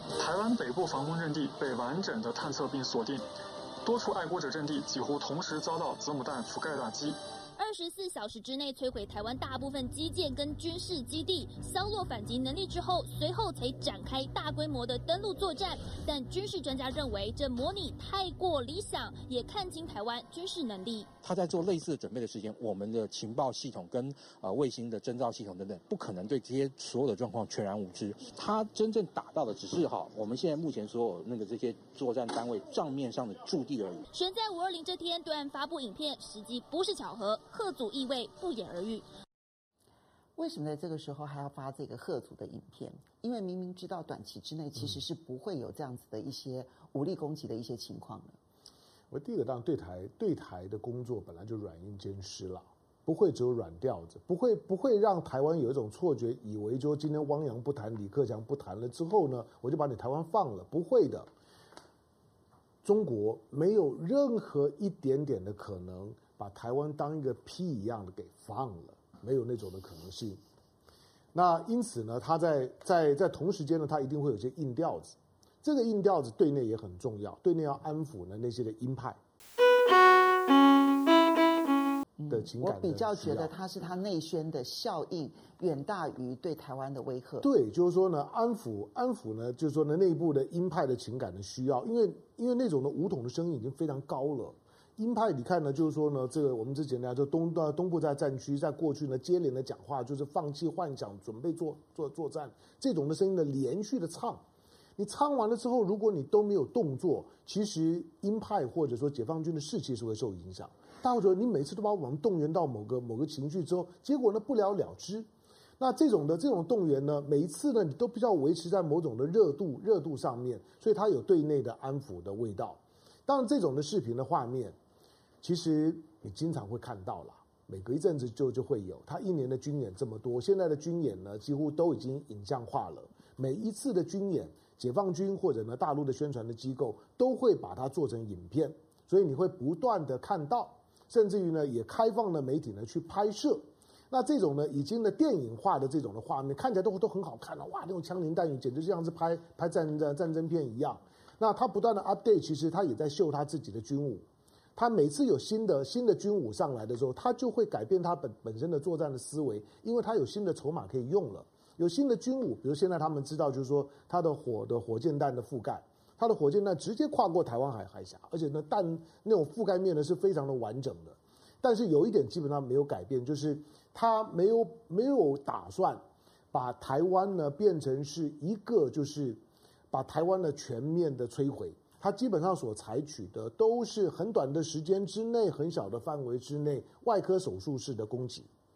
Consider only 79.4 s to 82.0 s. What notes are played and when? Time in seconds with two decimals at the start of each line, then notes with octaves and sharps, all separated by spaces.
79.58 B4
79.88 F#4
80.47 C#4
81.07 E4
81.37 E4
81.67 C#4